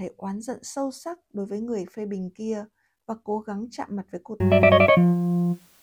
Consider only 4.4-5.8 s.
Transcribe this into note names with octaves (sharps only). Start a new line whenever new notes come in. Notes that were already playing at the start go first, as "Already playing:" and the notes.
Already playing: G2 F#3
D5 E5
D5 E5
C#5 D#5
D5 E5
C#5 D#5
F3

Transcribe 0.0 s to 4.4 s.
thấy oán giận sâu sắc đối với người phê bình kia và cố gắng chạm mặt với cô